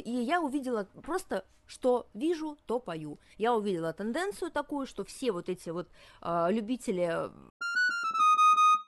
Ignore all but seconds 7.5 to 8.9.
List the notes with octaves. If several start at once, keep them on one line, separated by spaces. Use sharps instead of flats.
F6
F#6
F6
E6
E6
D#6
D#6
D#6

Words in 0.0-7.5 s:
и я увидела просто, что вижу, то пою. Я увидела тенденцию такую, что все вот эти вот э, любители